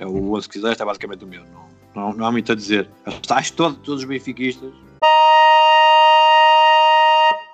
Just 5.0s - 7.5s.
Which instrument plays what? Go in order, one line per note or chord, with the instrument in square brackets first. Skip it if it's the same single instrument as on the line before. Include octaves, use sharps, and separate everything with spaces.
[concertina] D#5 A#5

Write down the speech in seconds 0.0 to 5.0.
É, o 11 que fizeste é basicamente o meu. Não, não, não há muito a dizer. Acho que todos, todos os benfiquistas